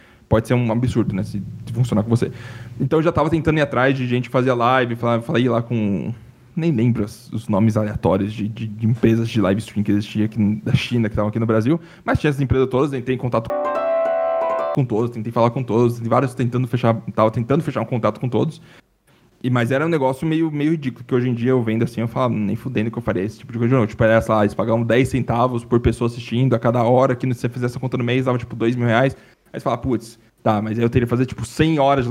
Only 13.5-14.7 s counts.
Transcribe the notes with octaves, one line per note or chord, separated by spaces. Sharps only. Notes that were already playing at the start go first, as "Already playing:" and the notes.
Already playing: C4 D4 F#4
C5
E5
F#5
B4
C5
D5